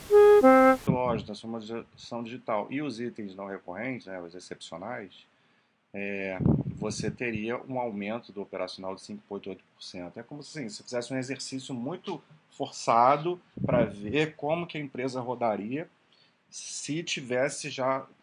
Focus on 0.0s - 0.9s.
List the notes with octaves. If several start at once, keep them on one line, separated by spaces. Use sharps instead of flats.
G#4
C4